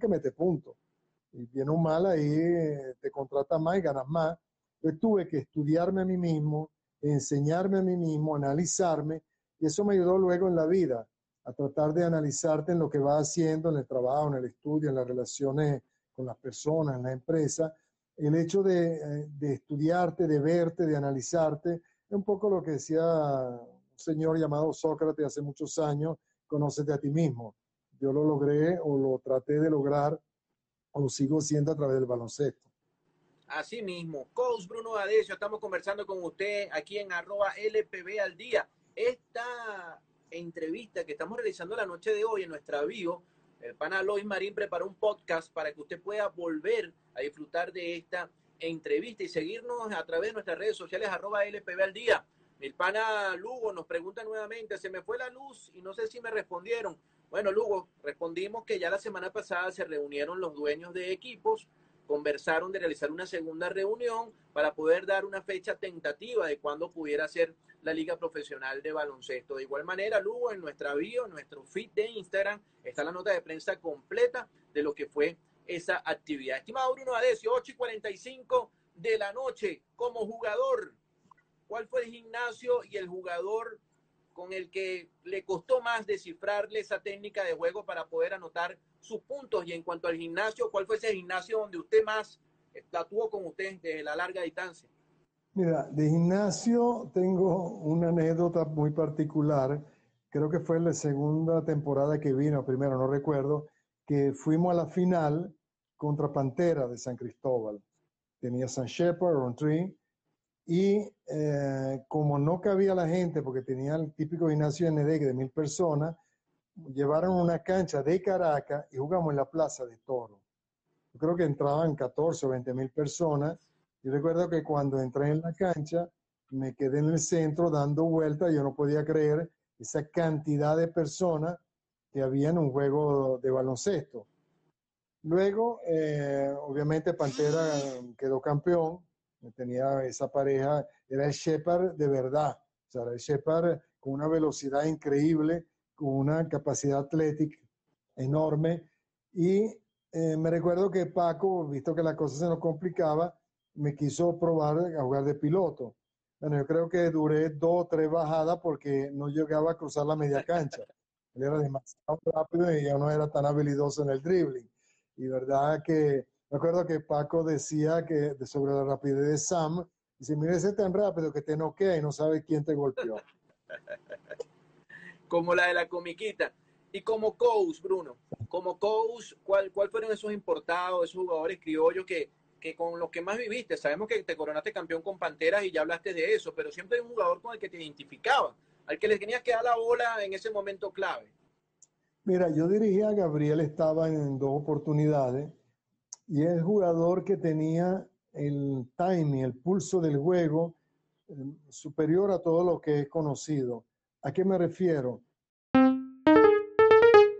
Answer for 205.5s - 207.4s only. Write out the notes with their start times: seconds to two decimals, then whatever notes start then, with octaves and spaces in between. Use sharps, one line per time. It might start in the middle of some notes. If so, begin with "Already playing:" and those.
205.74 C4
206.27 D#4
206.36 A4
206.44 G#4
206.79 A4
206.91 A4
207.02 A#4
207.14 G#4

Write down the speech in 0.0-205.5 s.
que mete punto. Y bien o mal ahí eh, te contratas más y ganas más. Entonces tuve que estudiarme a mí mismo, enseñarme a mí mismo, analizarme, y eso me ayudó luego en la vida a tratar de analizarte en lo que vas haciendo, en el trabajo, en el estudio, en las relaciones con las personas, en la empresa. El hecho de, eh, de estudiarte, de verte, de analizarte, es un poco lo que decía un señor llamado Sócrates hace muchos años, conócete a ti mismo. Yo lo logré o lo traté de lograr o sigo siendo a través del baloncesto. Así mismo, Coach Bruno Adesio, estamos conversando con usted aquí en arroba LPB al día. Esta entrevista que estamos realizando la noche de hoy en nuestra bio, el pana Lois Marín preparó un podcast para que usted pueda volver a disfrutar de esta entrevista y seguirnos a través de nuestras redes sociales arroba LPB al día. Mi pana Lugo nos pregunta nuevamente, se me fue la luz y no sé si me respondieron. Bueno, Lugo, respondimos que ya la semana pasada se reunieron los dueños de equipos, conversaron de realizar una segunda reunión para poder dar una fecha tentativa de cuándo pudiera ser la Liga Profesional de Baloncesto. De igual manera, Lugo, en nuestra bio, en nuestro feed de Instagram, está la nota de prensa completa de lo que fue esa actividad. Estimado Bruno Adesio, 8 y 45 de la noche, como jugador, ¿cuál fue el gimnasio y el jugador con el que le costó más descifrarle esa técnica de juego para poder anotar sus puntos? Y en cuanto al gimnasio, ¿cuál fue ese gimnasio donde usted más la tuvo con usted desde la larga distancia? De gimnasio tengo una anécdota muy particular. Creo que fue la segunda temporada que vino, primero no recuerdo, que fuimos a la final contra Pantera de San Cristóbal. Tenía San Shepard, Rontry, y eh, como no cabía la gente, porque tenía el típico gimnasio ND de mil personas, llevaron una cancha de Caracas y jugamos en la Plaza de Toro. Creo que entraban 14 o 20 mil personas yo recuerdo que cuando entré en la cancha, me quedé en el centro dando vueltas, yo no podía creer esa cantidad de personas que había en un juego de baloncesto. Luego, eh, obviamente, Pantera quedó campeón, tenía esa pareja, era el Shepard de verdad, o sea, era el Shepard con una velocidad increíble, con una capacidad atlética enorme, y eh, me recuerdo que Paco, visto que la cosa se nos complicaba, me quiso probar a jugar de piloto. Bueno, yo creo que duré dos o tres bajadas porque no llegaba a cruzar la media cancha. Él era demasiado rápido y yo no era tan habilidoso en el dribbling. Y verdad que me acuerdo que Paco decía que sobre la rapidez de Sam, dice, mire, ese tan rápido que te noquea y no sabe quién te golpeó. como la de la comiquita. Y como coach, Bruno, como coach, ¿cuál, ¿cuál fueron esos importados, esos jugadores criollos que, que con los que más viviste. Sabemos que te coronaste campeón con Panteras y ya hablaste de eso, pero siempre hay un jugador con el que te identificaba, al que le tenías que dar la bola en ese momento clave. Mira, yo dirigía a Gabriel, estaba en dos oportunidades, y es el jugador que tenía el timing, el pulso del juego eh, superior a todo lo que he conocido. ¿A qué me refiero?